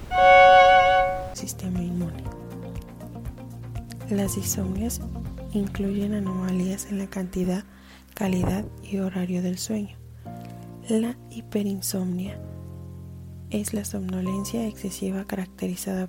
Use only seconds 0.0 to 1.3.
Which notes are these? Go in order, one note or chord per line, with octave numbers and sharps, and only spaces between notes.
C#5 F#5